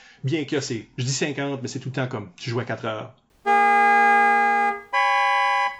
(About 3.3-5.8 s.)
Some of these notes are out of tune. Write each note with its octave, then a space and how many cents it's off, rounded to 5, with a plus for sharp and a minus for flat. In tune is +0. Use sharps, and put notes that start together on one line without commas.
A#3 +0 G#4 -30
C#5 +0 G#5 -45 B5 +20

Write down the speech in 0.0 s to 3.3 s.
Bien que c'est, je dis 50, mais c'est tout le temps comme, tu jouais 4 heures,